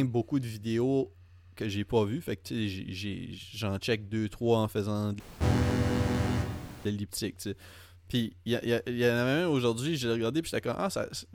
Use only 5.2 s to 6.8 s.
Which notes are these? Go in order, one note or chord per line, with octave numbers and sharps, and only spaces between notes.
E2 G2 B2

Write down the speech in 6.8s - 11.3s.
l'elliptique, tu sais. Puis, il y, y y en a même aujourd'hui, j'ai regardé, puis j'étais comme, ah, ça,